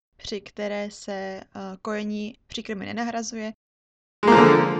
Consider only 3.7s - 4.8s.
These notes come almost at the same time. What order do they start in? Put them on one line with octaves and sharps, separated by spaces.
G#3 A#3 F3 D3